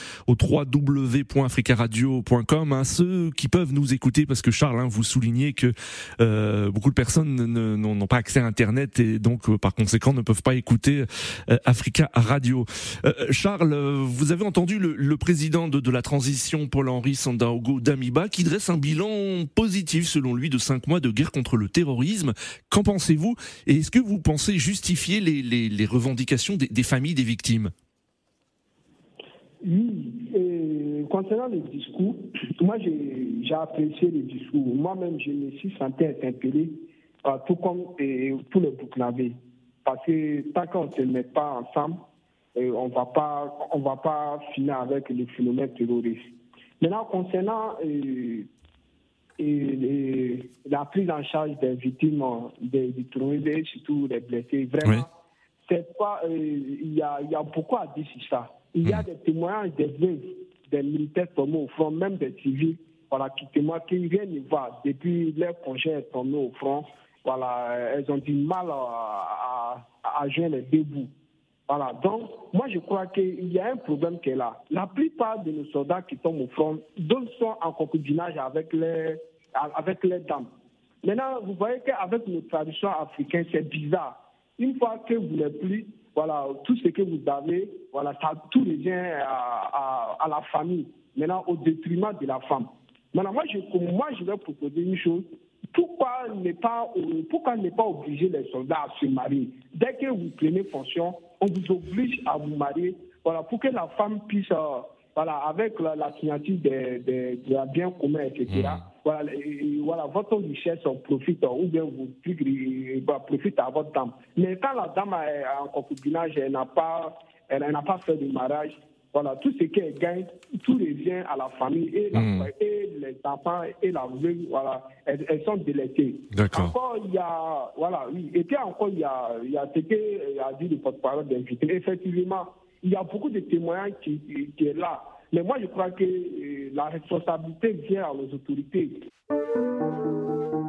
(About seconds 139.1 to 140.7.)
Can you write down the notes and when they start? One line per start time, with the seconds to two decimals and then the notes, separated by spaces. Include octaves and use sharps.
139.30 D4 A4
139.47 A#4
139.55 B3
139.63 B4
139.79 D#3 A#4
139.92 G#4
139.96 A4
140.04 D#3
140.12 G#4
140.28 D#3 A4
140.45 A#4
140.52 D#3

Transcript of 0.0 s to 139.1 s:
au www.africaradio.com, hein, ceux qui peuvent nous écouter parce que Charles, hein, vous soulignez que euh, beaucoup de personnes n'ont pas accès à Internet et donc euh, par conséquent ne peuvent pas écouter euh, Africa Radio. Charles, vous avez entendu le, président de, de, la transition Paul-Henri Sandaogo Damiba qui dresse un bilan positif selon lui de cinq mois de guerre contre le terrorisme. Qu'en pensez-vous Et est-ce que vous pensez justifier les, revendications des, familles des victimes? Oui, concernant les discours, moi j'ai apprécié les discours. Moi-même, je me suis senti interpellé, tout comme tous les Burkinabés. Parce que tant qu'on ne se met pas ensemble, on va pas, on va pas finir avec le phénomène terroriste. Maintenant, concernant et, la prise en charge des victimes des, des surtout des blessés. Vraiment, c'est pas, euh, il y, a, y a beaucoup à dire sur ça. Il y a hmm. des témoignages des veuves, des militaires tombés au front, même des civils, voilà, qui témoignent qu'ils rien ne va depuis leur congé tombé au front. Voilà, elles ont du mal à, à, à joindre les deux bouts. Voilà, donc moi je crois qu'il y a un problème qui est là. La plupart de nos soldats qui tombent au front, d'autres sont en concubinage avec les, avec les dames. Maintenant, vous voyez qu'avec nos traditions africaines, c'est bizarre. Une fois que vous n'êtes plus, voilà, tout ce que vous avez, voilà, ça tout revient à, à, la famille. Maintenant, au détriment de la femme. Maintenant, moi je, moi, je vais proposer une chose. Pourquoi ne pas, pourquoi ne pas obliger les soldats à se marier? Dès que vous prenez fonction, on vous oblige à vous marier, voilà, pour que la femme puisse, euh, voilà, avec la, signature de, de, de, la bien commun, etc. Voilà, voilà, votre richesse profite, ou bien vous bah, profite à votre dame. Mais quand la dame est en concubinage, elle n'a pas, elle, n'a pas fait de mariage, voilà, tout ce qu'elle gagne, tout revient à la famille et, hmm. et les enfants et la veuve, voilà, elles, sont délaissées. D'accord. Encore, il y a, voilà, oui. Et puis encore, il y a, il y a ce qu'a dit le porte-parole d'invité. Effectivement, il y a beaucoup de témoignages qui, qui, est là. Mais moi, je crois que euh, la responsabilité vient à nos autorités.